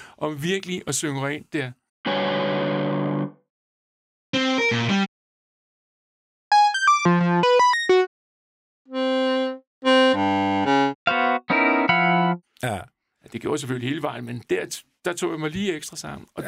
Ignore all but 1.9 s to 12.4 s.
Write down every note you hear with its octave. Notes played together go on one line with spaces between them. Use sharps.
D3 G3 F#4 B4 C#5 G#5
C4
A#4
A#2
G3
G#5
G6
D6
F3
F3
B4
B5
A#6
F#4
C4
C4
G2
C#3
B3 F#4 C5 F5
B3 C#4 D#4 E4 A#4
F3 E4 F5 F#5 B5